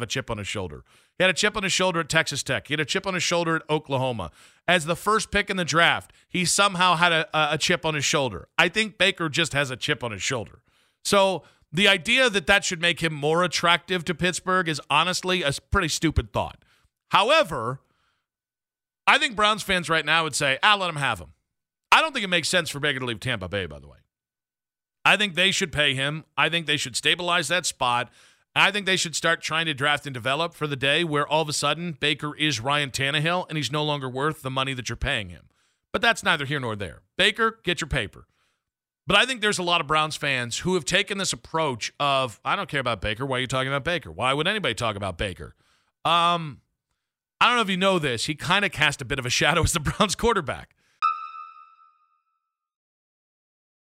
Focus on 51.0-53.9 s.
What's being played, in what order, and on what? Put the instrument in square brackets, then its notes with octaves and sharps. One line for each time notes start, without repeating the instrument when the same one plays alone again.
[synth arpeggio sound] D#6 E6